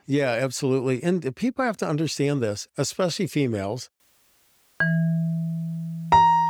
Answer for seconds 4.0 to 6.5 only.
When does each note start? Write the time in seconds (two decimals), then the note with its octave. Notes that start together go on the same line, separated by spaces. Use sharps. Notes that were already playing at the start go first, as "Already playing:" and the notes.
4.80 E3
6.12 A#5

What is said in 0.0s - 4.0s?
Yeah, absolutely. And people have to understand this, especially females.